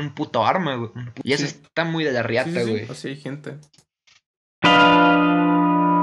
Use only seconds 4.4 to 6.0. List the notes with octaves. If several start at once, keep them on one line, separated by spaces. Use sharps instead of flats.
F3 D4 B4 D#5 F5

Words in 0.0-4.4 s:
un puto arma, güey. Y eso Sí. está muy de la riata, sí, sí, güey. Así hay gente.